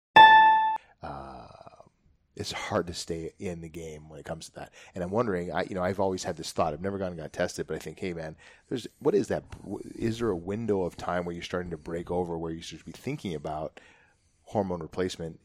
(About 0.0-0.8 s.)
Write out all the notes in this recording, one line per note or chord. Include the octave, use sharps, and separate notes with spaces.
A5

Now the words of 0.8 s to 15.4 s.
uh, it's hard to stay in the game when it comes to that. And I'm wondering, I, you know, I've always had this thought. I've never gone and got tested, but I think, hey man, there's, what is that? Is there a window of time where you're starting to break over where you should be thinking about hormone replacement?